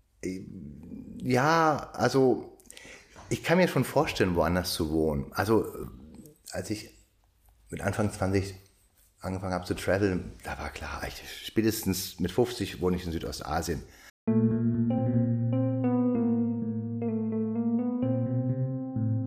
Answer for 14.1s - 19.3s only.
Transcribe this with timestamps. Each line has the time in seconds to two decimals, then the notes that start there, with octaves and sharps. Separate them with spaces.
14.27 A#2 A3
14.51 A#2
14.74 A#2
14.90 C4
14.98 A#2
15.06 B2
15.14 A#2
15.53 C4
15.84 B3
16.15 A2 A#3
16.62 A2
17.02 A#3
17.08 A3
17.32 A3
17.55 A#3
17.79 B3
18.02 A#2 C4
18.26 B2
18.49 C3
18.96 A2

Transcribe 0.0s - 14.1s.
ja, also ich kann mir schon vorstellen, woanders zu wohnen. Also als ich mit Anfang 20 angefangen habe zu traveln, da war klar, ich, spätestens mit 50 wohne ich in Südostasien.